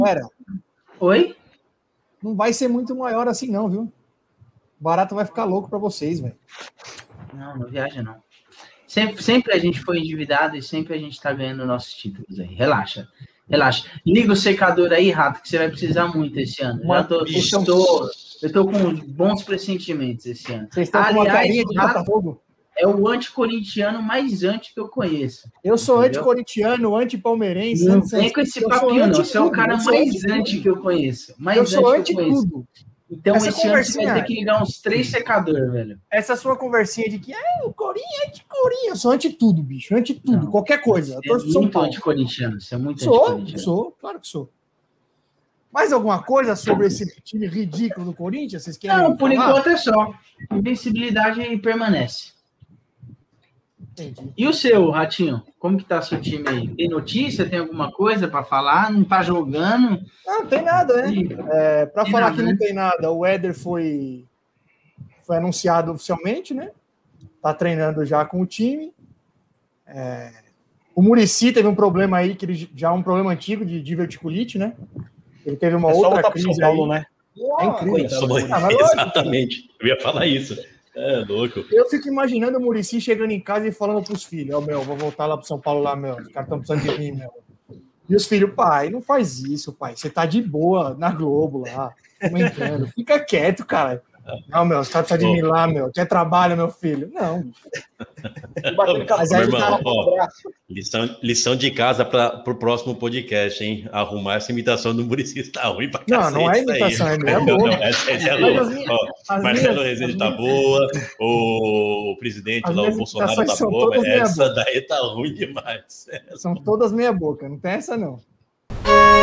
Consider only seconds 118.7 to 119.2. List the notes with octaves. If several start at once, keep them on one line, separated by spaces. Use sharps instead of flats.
G#3 C#5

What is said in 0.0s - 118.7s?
Era. Oi? Não vai ser muito maior assim, não, viu? O barato vai ficar louco pra vocês, velho. Não, não viaja, não. Sempre, sempre a gente foi endividado e sempre a gente tá ganhando nossos títulos aí. Relaxa. Relaxa. Liga o secador aí, Rato, que você vai precisar muito esse ano. Já tô, eu, tô, eu tô com bons pressentimentos esse ano. Vocês estão com uma Aliás, carinha de Rato- Botafogo. É o anticorintiano mais anti que eu conheço. Eu sou anticorintiano, anti-palmeirense. Não vem com esse papinho, não. Você é o cara mais anti que eu conheço. Mais Eu sou anti que eu conheço. anti-tudo. Então Essa esse ano você vai ter que ligar uns três secadores, velho. Essa sua conversinha de que ah, o Corinha é anti-Corinha. Eu sou anti-tudo, bicho. Anti-tudo. Não. Qualquer coisa. Eu é torço pro São Paulo. anticorintiano. Você é muito Sou, sou. Claro que sou. Mais alguma coisa sobre esse time ridículo do Corinthians? Vocês querem Não, por falar? enquanto é só. Invencibilidade permanece. Entendi. E o seu, Ratinho? Como que tá seu time aí? Tem notícia? Tem alguma coisa para falar? Não tá jogando? Não, não tem nada, né? É, para falar nada, que não né? tem nada, o Éder foi, foi anunciado oficialmente, né? Tá treinando já com o time. É, o Murici teve um problema aí, que ele já é um problema antigo de diverticulite, né? Ele teve uma É outra crise Paulo, aí. né? É incrível. Vai- Ah, lógico. Exatamente. Eu ia falar isso. É louco. Eu fico imaginando o Murici chegando em casa e falando pros filhos: Ó, meu, vou voltar lá pro São Paulo lá, meu. Os caras estão precisando de mim, meu. E os filhos, pai, não faz isso, pai. Você tá de boa na Globo lá, comentando. Fica quieto, cara. Não, meu, os caras precisam de mim lá, meu. Quer trabalho, meu filho? Não. Mas aí, irmão, tá ó, lição, lição de casa para o próximo podcast, hein? Arrumar essa imitação do Murici está ruim pra Não, não é imitação, é mesmo. Não, não, essa, essa é boa. Marcelo Rezende tá boa, o, o presidente lá, o Bolsonaro tá boa, essa daí tá ruim demais. São todas meia boca, não tem essa não.